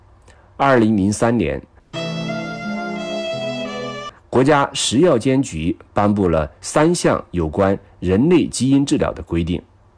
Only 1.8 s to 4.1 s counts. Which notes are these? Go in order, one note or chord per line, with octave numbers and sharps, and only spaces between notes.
C3 E3 A3 D4 E5
F5
F3 G#3 D4 F4
E5
C3 G#3 B3
D5